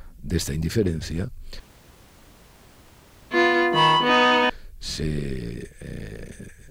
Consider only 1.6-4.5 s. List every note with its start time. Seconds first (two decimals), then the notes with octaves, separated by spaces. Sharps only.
3.32 B3 F4
3.73 D#3 B5
4.03 B3 D#4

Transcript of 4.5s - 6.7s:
se, eh,